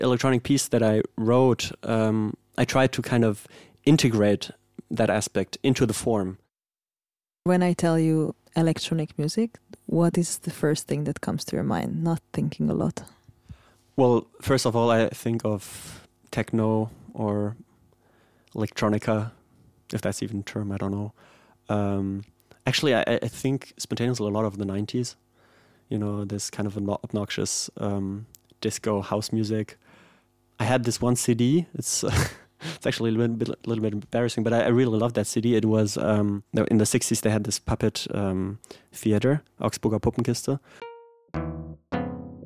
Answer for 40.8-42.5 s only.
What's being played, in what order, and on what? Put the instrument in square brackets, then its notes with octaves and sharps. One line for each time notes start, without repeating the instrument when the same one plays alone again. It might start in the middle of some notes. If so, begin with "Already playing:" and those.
[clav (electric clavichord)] A#4
D#2 E3
F2 G#2 C#3 F3 B3 F4